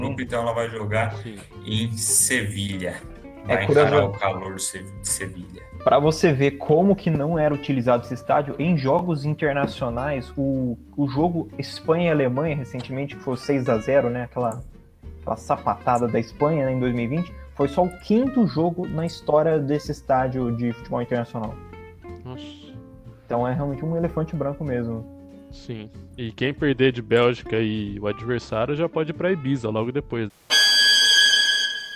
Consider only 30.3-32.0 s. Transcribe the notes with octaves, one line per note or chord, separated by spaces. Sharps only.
G6 G#6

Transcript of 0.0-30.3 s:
grupo, então ela vai jogar Sim. em Sevilha. É Vai curioso. encarar o calor de Se- de Sevilha. Para você ver como que não era utilizado esse estádio, em jogos internacionais, o, o jogo Espanha e Alemanha, recentemente, que foi o 6 a 0 né? Aquela, aquela sapatada da Espanha né, em 2020, foi só o quinto jogo na história desse estádio de futebol internacional. Nossa. Então é realmente um elefante branco mesmo. Sim. E quem perder de Bélgica e o adversário já pode ir pra Ibiza logo depois,